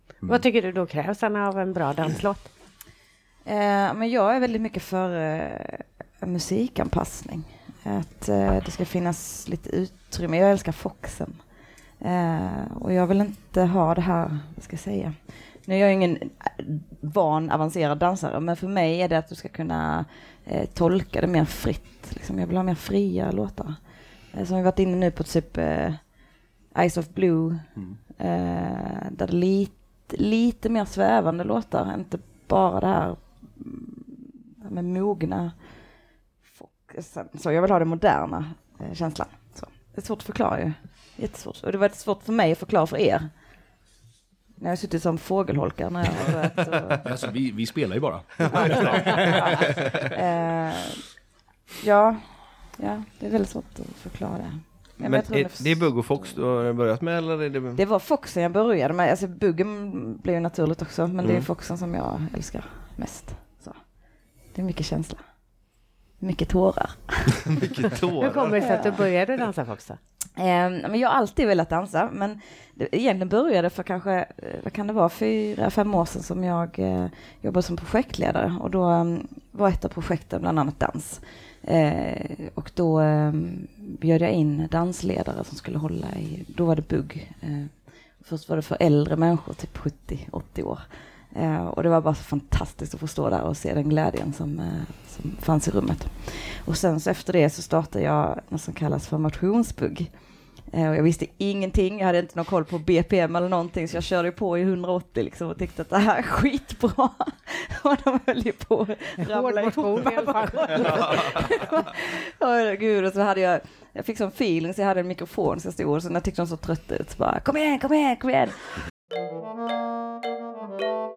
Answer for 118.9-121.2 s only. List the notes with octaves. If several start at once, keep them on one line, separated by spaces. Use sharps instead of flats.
F3 A#4 D5 F#5
E3
A3
A#3
A#4 D5 F#5
A#3 A#4 D5 F#5
A#3
A3
G#3
G3
A3 G4 B4 E5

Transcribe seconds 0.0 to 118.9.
Vad tycker du då krävs Anna, av en bra danslåt? Eh, men jag är väldigt mycket för eh, musikanpassning. Att eh, det ska finnas lite utrymme. Jag älskar Foxen. Eh, och jag vill inte ha det här, vad ska jag säga? Nu är jag ingen eh, van avancerad dansare, men för mig är det att du ska kunna eh, tolka det mer fritt. Liksom. Jag vill ha mer fria låtar. Eh, som vi varit inne nu på typ eh, Eyes of Blue. Eh, där det är lite, lite mer svävande låtar, inte bara det här mm, med mogna folk. Så jag vill ha den moderna eh, känslan. Så. Det är svårt att förklara ju. Jättesvårt. Och det var svårt för mig att förklara för er. När jag suttit som fågelholkar när jag har. Och, Alltså, vi, vi spelar ju bara. eh, ja, ja, det är väldigt svårt att förklara. Ja, Men jag tror är, det är. Bugg och Fox du har börjat med eller är det... Det var Foxen jag började med. Alltså buggen blev ju naturligt också. Men det är Mm. Foxen som jag älskar mest. Så. Det är mycket känsla. Mycket tårar. Vilket Hur tår! kommer det sig att du började dansa också? Eh, men jag har alltid velat dansa, men det egentligen började för kanske, eh, vad kan det vara, fyra, fem år sedan som jag eh, jobbade som projektledare och då eh, var ett av projekten bland annat dans. Eh, och då eh, bjöd jag in dansledare som skulle hålla i, då var det bugg. Eh, först var det för äldre människor, typ 70-80 år. Eh, och det var bara så fantastiskt att få stå där och se den glädjen som, eh, som fanns i rummet. Och sen så efter det så startade jag något som kallas för motionsbugg. Eh, och jag visste ingenting, jag hade inte någon koll på BPM eller någonting så jag körde på i 180 liksom och tyckte att det här är skitbra. och de höll ju på att ramla ihop. gud, och så hade jag, jag fick sån feeling så jag hade en mikrofon så jag stod och så när jag tyckte de så trötta ut så bara kom igen, kom igen, kom igen.